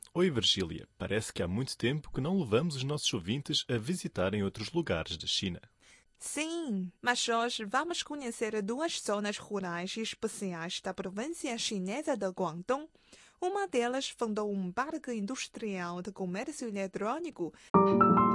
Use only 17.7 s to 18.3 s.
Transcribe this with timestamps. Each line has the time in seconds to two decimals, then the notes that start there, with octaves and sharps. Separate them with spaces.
17.74 G3 A#5 D6
17.92 A#2
18.01 E6
18.10 G3
18.17 C6 E6